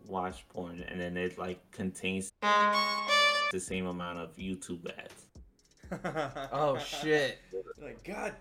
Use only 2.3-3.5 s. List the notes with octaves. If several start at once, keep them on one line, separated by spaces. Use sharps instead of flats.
G#3
C#6
D5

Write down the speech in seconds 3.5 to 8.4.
the same amount of YouTube ads. Oh shit! like God